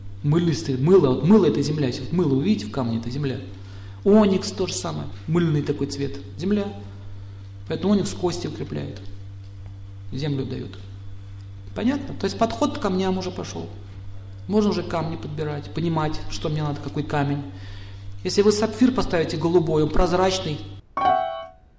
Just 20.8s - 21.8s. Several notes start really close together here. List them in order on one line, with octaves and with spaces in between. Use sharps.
C#6 G5 F#5 E5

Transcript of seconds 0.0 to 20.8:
мылистый, мыло, вот мыло это земля, вот мыло увидите в камне, это земля. Оникс то же самое, мыльный такой цвет, земля. Поэтому оникс кости укрепляет, землю дает. Понятно? То есть подход к камням уже пошел. Можно уже камни подбирать, понимать, что мне надо, какой камень. Если вы сапфир поставите голубой, он прозрачный,